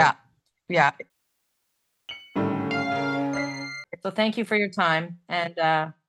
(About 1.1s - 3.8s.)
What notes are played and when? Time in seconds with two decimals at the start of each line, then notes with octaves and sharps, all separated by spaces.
2.09 C#7 F#7
2.36 G#1 A2 D3 D#3 G3 A3 C#4
2.71 F5
2.91 C#3 A#4
3.33 D5 F6 B6 C7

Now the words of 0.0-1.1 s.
Yeah. Yeah.